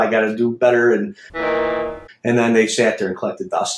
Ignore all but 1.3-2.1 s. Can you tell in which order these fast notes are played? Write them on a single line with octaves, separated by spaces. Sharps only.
E3 A#2 D#3